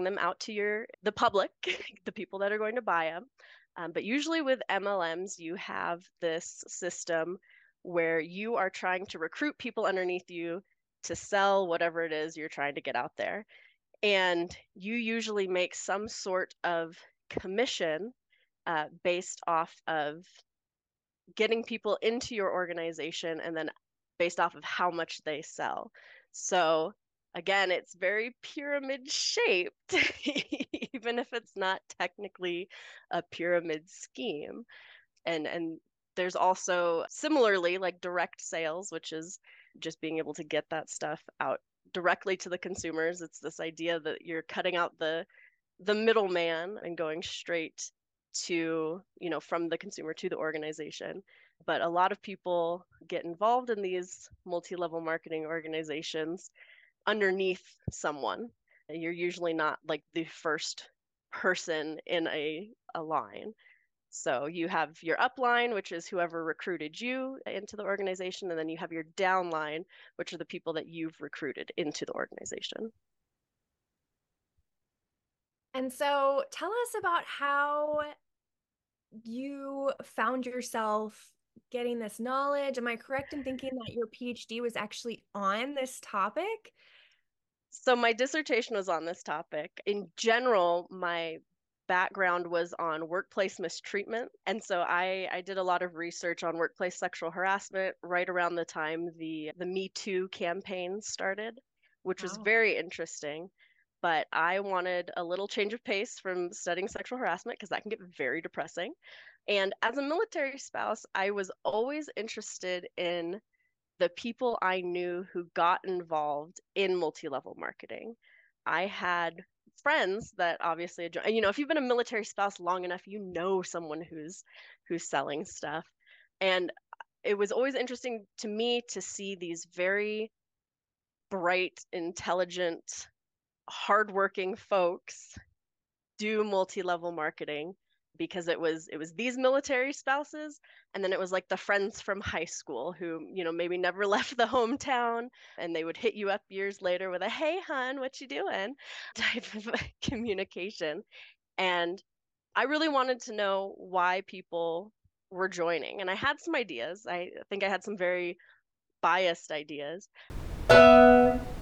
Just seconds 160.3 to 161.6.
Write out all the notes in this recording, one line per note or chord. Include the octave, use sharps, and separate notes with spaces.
B3 E5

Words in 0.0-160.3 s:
them out to your the public, the people that are going to buy them. Um, but usually with MLMs, you have this system where you are trying to recruit people underneath you to sell whatever it is you're trying to get out there. And you usually make some sort of commission uh, based off of getting people into your organization and then based off of how much they sell. So again, it's very pyramid shaped, even if it's not technically a pyramid scheme. And and there's also similarly like direct sales, which is just being able to get that stuff out directly to the consumers. It's this idea that you're cutting out the the middleman and going straight to, you know, from the consumer to the organization. But a lot of people get involved in these multi-level marketing organizations underneath someone. You're usually not like the first person in a, a line. So you have your upline, which is whoever recruited you into the organization, and then you have your downline, which are the people that you've recruited into the organization. And so tell us about how you found yourself getting this knowledge. Am I correct in thinking that your PhD was actually on this topic? So, my dissertation was on this topic. In general, my background was on workplace mistreatment. And so I, I did a lot of research on workplace sexual harassment right around the time the, the Me Too campaign started, which wow. was oh. very interesting. But I wanted a little change of pace from studying sexual harassment because that can get very depressing. And as a military spouse, I was always interested in the people I knew who got involved in multi level marketing. I had friends that obviously and you know if you've been a military spouse long enough you know someone who's who's selling stuff. And it was always interesting to me to see these very bright intelligent hardworking folks do multi-level marketing because it was it was these military spouses and then it was like the friends from high school who you know maybe never left the hometown and they would hit you up years later with a hey hun what you doing? type of communication. And i really wanted to know why people were joining and i had some ideas. I think i had some very biased ideas.